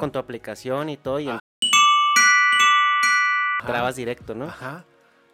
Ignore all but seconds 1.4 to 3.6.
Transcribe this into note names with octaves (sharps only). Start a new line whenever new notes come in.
F#7
D6 C#7 E7
F#6 B6 D7
F#7
D6 C#7 E7
F#6 B6 D7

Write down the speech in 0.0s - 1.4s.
con tu aplicación y todo y Ajá.